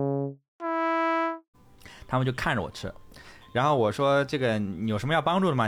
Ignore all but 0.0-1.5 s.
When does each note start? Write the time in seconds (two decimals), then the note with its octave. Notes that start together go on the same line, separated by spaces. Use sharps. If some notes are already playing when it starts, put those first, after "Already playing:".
Already playing: C#3
0.62 E4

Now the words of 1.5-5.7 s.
他们就看着我吃，然后我说这个你有什么要帮助的吗？